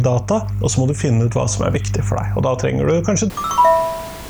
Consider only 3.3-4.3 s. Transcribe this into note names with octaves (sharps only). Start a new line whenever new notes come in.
D6
E6
C#6
B5
E5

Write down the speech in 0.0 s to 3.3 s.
data, og så må du finne ut hva som er viktig for deg. Og da trenger du kanskje